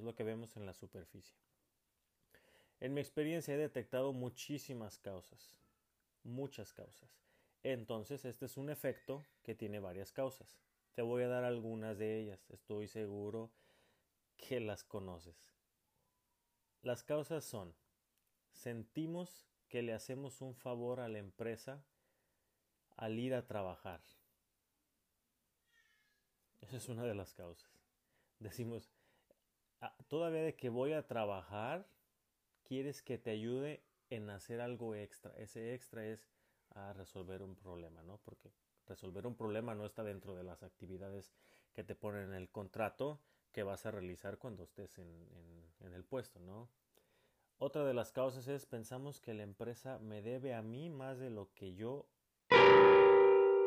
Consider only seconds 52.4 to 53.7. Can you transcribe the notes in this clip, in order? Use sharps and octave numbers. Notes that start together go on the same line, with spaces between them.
G4 A#4 B4